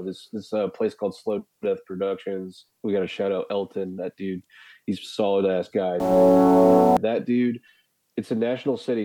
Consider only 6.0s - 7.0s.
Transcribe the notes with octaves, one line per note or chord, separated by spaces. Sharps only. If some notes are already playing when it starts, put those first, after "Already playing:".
Already playing: A2 F#3 A3 C#4
B3